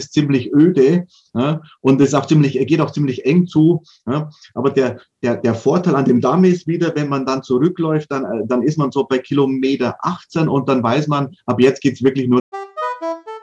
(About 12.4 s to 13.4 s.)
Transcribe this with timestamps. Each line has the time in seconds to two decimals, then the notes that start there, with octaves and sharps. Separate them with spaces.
12.53 G4
12.77 B4 D#5
13.02 E4
13.27 A4